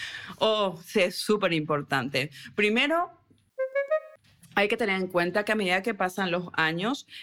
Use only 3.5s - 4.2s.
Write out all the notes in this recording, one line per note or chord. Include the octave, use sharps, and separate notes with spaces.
C5
C#5
D#5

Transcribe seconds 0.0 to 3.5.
Oh, sí, es súper importante. Primero,